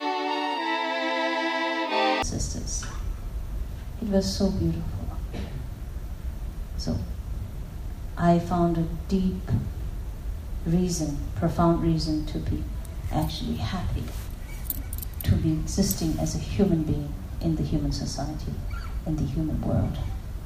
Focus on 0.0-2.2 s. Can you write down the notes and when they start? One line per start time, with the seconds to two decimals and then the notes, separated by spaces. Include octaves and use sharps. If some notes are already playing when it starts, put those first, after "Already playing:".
Already playing: D4 F#4 A4
0.27 A#5
0.59 C4 E4 A4
1.89 A3 C4 D#4 G4 A5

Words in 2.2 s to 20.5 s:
sisters. It was so beautiful. So I found a deep reason, profound reason to be actually happy, to be existing as a human being in the human society, in the human world.